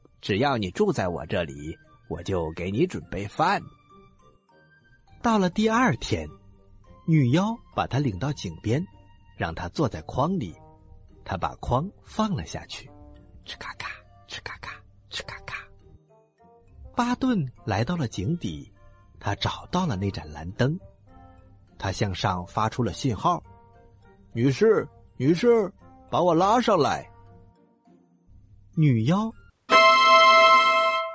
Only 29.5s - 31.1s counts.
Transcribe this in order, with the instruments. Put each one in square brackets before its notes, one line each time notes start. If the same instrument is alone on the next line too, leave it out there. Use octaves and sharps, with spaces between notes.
[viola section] E5 C6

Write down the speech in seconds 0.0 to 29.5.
只要你住在我这里，我就给你准备饭。到了第二天，女妖把他领到井边，让他坐在筐里。他把筐放了下去，哧咔咔，哧咔咔，哧咔咔。巴顿来到了井底，他找到了那盏蓝灯，他向上发出了信号：“女士，女士，把我拉上来。”女妖